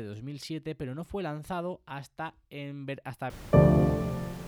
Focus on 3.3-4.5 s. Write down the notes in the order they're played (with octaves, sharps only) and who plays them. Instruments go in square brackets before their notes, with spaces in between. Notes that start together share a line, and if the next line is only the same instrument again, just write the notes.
[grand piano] D2 C3 F3 A3 D5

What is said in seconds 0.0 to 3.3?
de 2007 pero no fue lanzado hasta, en hasta